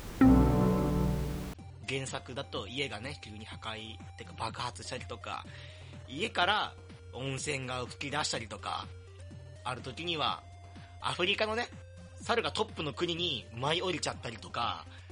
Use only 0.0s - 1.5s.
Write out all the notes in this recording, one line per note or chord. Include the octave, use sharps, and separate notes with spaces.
B1 D3 C4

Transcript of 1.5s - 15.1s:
原作だと家がね、急に破壊、ってか爆発したりとか、家から温泉が吹き出したりとか、ある時には、アフリカのね、猿がトップの国に舞い降りちゃったりとか、